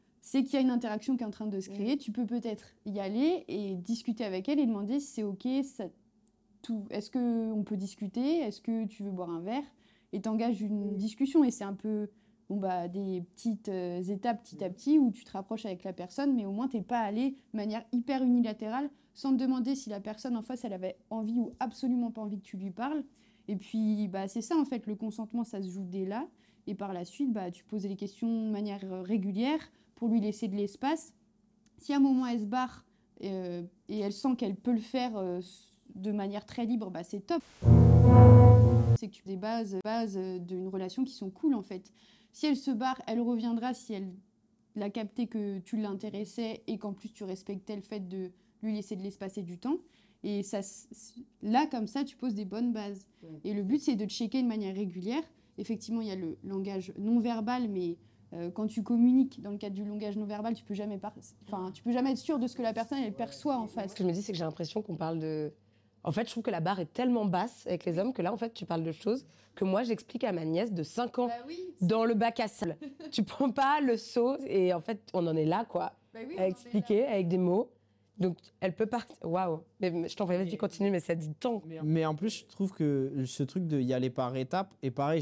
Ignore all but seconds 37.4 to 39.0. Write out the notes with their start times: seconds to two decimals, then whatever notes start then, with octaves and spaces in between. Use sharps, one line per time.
37.63 E2 A#2
38.03 F2 A2 B3
38.61 A#2